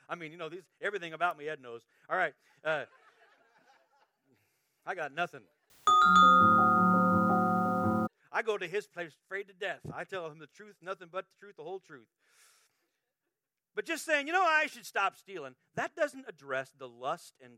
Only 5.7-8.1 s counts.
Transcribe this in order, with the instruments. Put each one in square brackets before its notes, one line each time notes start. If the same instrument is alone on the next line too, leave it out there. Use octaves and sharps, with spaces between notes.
[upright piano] F#4 [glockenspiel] D#6
[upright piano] F#3 [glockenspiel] F6
[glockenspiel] D#6
[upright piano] C4
A2
F#4
F#3
C4
A2
F#4
F#3
C4
A2